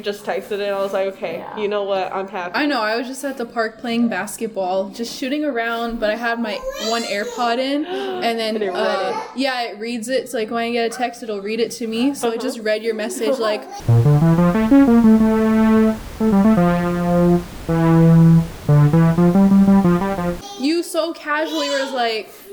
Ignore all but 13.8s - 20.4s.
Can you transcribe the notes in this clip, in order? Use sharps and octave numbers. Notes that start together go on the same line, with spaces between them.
A#2
D3
E3
F3
A3
C#4
A#3
A3
A3
A3
G3
A3
F3
E3
D3
E3
F3
G3
G3
G3
F3
G3
F3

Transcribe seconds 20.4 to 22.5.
you so casually was like,